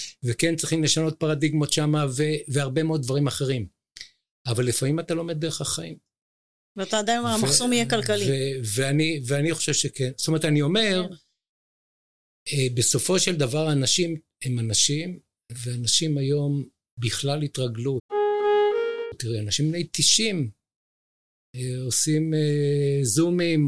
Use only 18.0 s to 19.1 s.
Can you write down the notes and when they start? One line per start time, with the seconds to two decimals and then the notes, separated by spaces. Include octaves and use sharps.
18.12 G#4
18.42 G#4
18.73 A#4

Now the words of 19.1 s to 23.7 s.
תראה, אנשים בני 90 אה, עושים אה, זומים